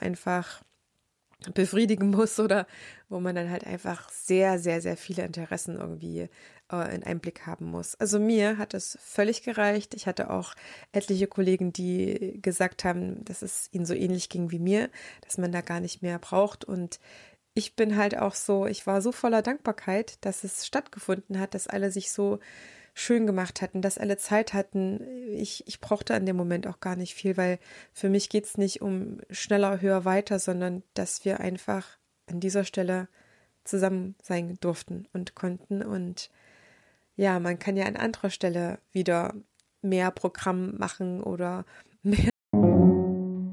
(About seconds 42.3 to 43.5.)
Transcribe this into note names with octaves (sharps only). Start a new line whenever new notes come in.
G#2
F3
F#2
F#3